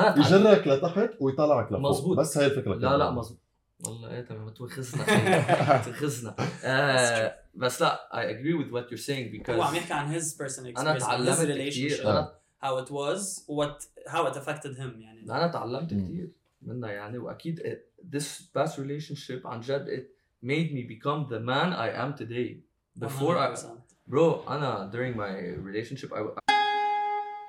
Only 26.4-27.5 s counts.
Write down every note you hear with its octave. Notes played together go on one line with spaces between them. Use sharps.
G#4